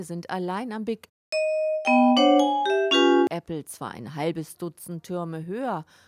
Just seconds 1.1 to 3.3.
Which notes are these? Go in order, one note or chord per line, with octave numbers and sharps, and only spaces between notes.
D#5
B3 D#5 G5
D4 C5 C#5 F#5
G#5
G4 E5
C#4 F4 G4 B4 G#5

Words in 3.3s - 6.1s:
Apple zwar ein halbes Dutzend Türme höher,